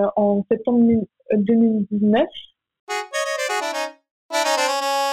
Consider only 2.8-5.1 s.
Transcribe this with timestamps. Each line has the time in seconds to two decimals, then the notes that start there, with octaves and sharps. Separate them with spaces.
2.89 F#4 G#4
3.13 C#5 D#5
3.24 C#5 D#5
3.37 C5 D5
3.49 F#4 G#4
3.61 D4 E4
3.73 C#4 D#4
4.32 D4 E4
4.44 C#4 D#4
4.57 C4 D4
4.68 C#4
4.81 C#4